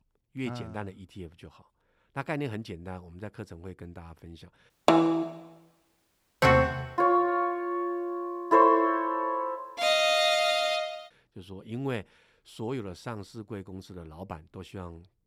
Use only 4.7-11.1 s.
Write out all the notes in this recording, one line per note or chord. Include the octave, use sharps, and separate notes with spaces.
E3
D#2 C3 A3 C4 F#4 C5
F4 C#5
E4 A4 C5 C#5
D#5 F5